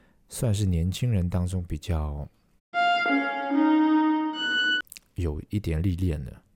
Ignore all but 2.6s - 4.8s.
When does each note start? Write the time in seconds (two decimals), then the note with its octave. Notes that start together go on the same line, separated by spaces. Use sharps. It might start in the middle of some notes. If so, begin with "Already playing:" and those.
2.75 F5
3.08 C#4
3.53 D#4
4.35 F#6